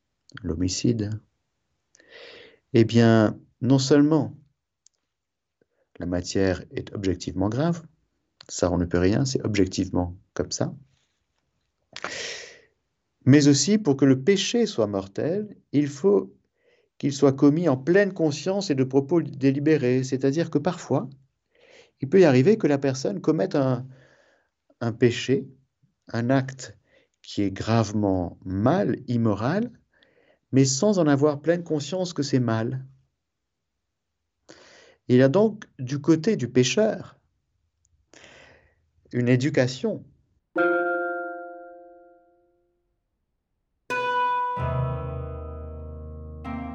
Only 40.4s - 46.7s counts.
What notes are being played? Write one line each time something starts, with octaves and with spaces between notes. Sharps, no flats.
E4 F4 C5 F5 F6 G6
B4
D#2 C3 G3
A#3 C4